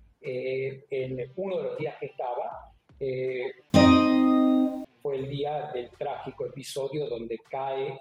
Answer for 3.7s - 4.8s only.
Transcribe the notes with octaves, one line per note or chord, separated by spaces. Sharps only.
C4 D#4 D#5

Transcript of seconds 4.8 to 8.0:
fue el día del trágico episodio donde cae